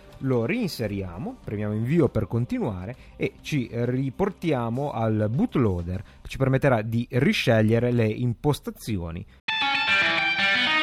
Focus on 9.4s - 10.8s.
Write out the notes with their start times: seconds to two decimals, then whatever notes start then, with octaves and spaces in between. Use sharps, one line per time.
9.49 A5
9.62 C#4
9.76 A5
9.87 G3
10.03 E3
10.19 G5
10.39 G3
10.54 B3
10.67 D#4